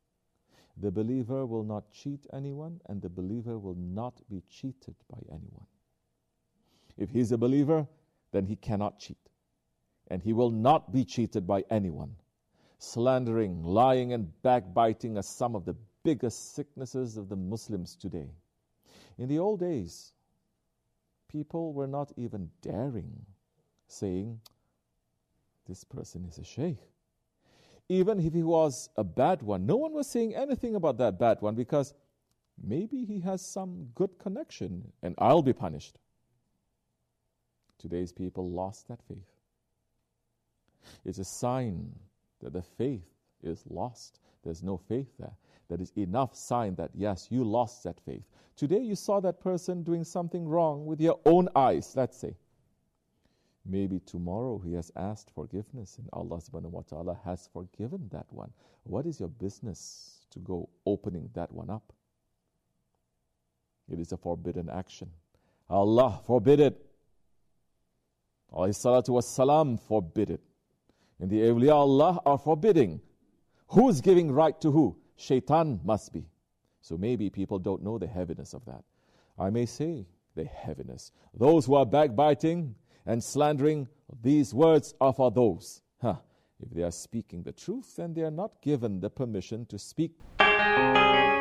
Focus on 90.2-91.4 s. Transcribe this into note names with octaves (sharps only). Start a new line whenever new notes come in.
G#3 G4
G#3
C3
G3 G#4
C#4